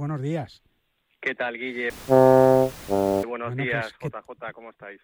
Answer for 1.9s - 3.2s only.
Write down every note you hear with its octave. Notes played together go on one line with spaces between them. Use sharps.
C3
G2